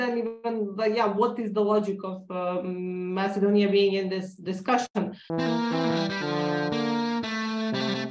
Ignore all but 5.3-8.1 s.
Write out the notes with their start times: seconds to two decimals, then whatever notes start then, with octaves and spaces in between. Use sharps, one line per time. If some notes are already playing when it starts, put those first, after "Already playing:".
Already playing: E3
5.38 C4
5.46 A#3
5.71 E3 C4
5.84 A#3
5.91 F3
5.96 G3
6.09 G3
6.21 D3 F3
6.72 A#3
7.23 A3
7.73 C3 G3
7.80 A3
7.88 G3
7.94 A3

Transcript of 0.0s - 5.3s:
then, even like, yeah, what is the logic of um, Macedonia being in this discussion?